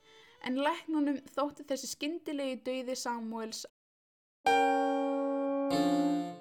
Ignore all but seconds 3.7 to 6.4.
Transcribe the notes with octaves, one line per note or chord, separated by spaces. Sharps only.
C#4 A#4 G5
F3 D4 A4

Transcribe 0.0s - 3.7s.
En læknunum þótti þessi skyndilegi dauði Samuels